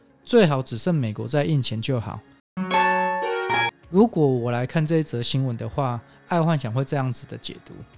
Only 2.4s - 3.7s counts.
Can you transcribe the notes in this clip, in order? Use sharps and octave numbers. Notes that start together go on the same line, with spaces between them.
F#3
C#5 A5
F#4 A#4 G5
A#2 A#4 G#5